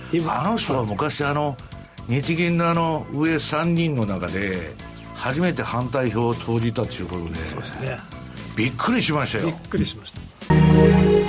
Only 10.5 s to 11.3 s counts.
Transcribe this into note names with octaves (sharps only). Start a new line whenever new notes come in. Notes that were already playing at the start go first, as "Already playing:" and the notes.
Already playing: D#2 D#3 F#3 A#4 A#5
G#4 G#5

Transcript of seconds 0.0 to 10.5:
あの人は昔あの 日銀のあの上3人の中で 初めて反対票を投じたということでそうですね。びっくりしましたよ。びっくりしました。